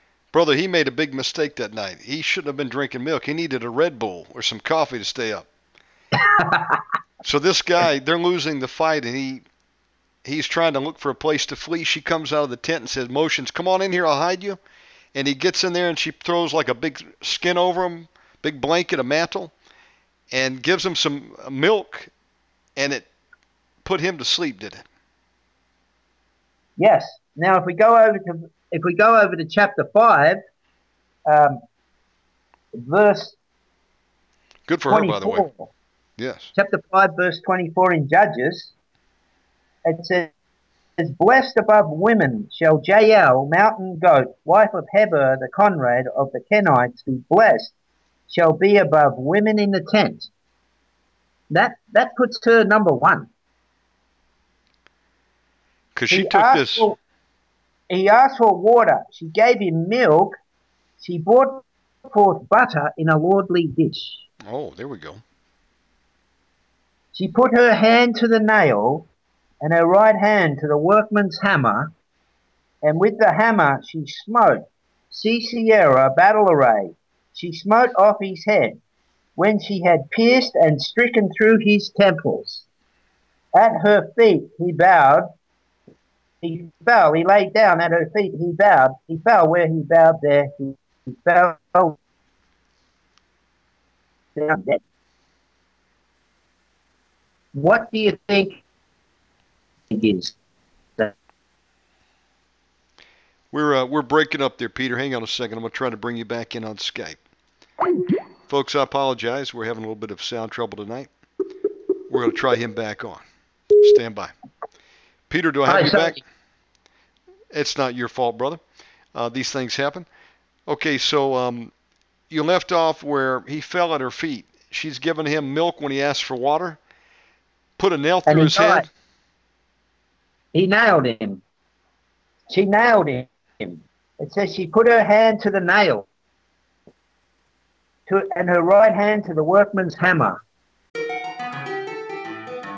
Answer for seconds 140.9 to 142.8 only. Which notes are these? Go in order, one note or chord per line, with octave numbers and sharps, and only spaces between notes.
A#4
F#5
A#5
B3
C#3
G4
A4
G4
A2
B3
G2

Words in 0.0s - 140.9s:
Brother, he made a big mistake that night. He shouldn't have been drinking milk. He needed a Red Bull or some coffee to stay up. so this guy, they're losing the fight, and he he's trying to look for a place to flee. She comes out of the tent and says, "Motions, come on in here. I'll hide you." And he gets in there, and she throws like a big skin over him, big blanket, a mantle, and gives him some milk, and it put him to sleep, did it? Yes. Now, if we go over to if we go over to chapter five, um, verse Good for her, by the way. Yes. Chapter five, verse twenty-four in Judges, it says, Blessed above women shall Jael, mountain goat, wife of Heber the Conrad of the Kenites, be blessed, shall be above women in the tent. That that puts her number one. Because she took this. for- he asked for water. She gave him milk. She brought forth butter in a lordly dish. Oh, there we go. She put her hand to the nail and her right hand to the workman's hammer, and with the hammer she smote Sisera battle array. She smote off his head when she had pierced and stricken through his temples. At her feet he bowed. He fell. He laid down at her feet. He bowed. He fell where he bowed there. He, he fell down dead. What do you think it is? We're uh, we're breaking up there, Peter. Hang on a second. I'm gonna try to bring you back in on Skype. Folks, I apologize. We're having a little bit of sound trouble tonight. We're gonna try him back on. Stand by. Peter, do I have Hi, you sorry. back? It's not your fault, brother. Uh, these things happen. Okay, so um, you left off where he fell at her feet. She's given him milk when he asked for water. Put a nail through he his head. died. He nailed him. She nailed him. It says she put her hand to the nail, to, and her right hand to the workman's hammer.